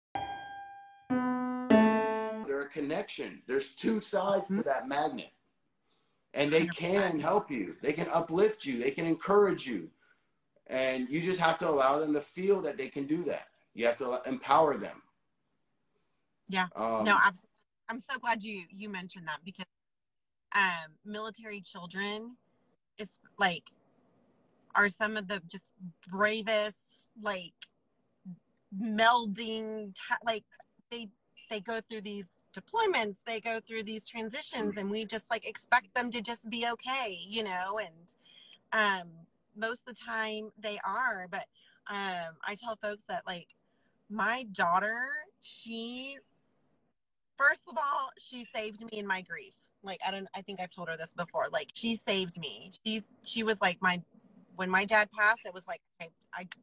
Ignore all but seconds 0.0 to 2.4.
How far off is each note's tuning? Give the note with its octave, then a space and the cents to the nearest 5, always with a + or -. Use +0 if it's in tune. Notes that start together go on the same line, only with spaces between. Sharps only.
G5 +25
B3 +25
A3 -5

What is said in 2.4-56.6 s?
They're a connection. There's two sides to mm-hmm. that magnet. And they can 100%. help you. They can uplift you. They can encourage you and you just have to allow them to feel that they can do that you have to empower them Yeah. um, no, absolutely. I'm so glad you you mentioned that because um, military children is like are some of the just bravest like melding like they they go through these deployments they go through these transitions and we just like expect them to just be okay you know and um most of the time they are but um i tell folks that like my daughter she first of all she saved me in my grief. Like i don't i think i've told her this before. Like she saved me. She's she was like my when my dad passed it was like okay i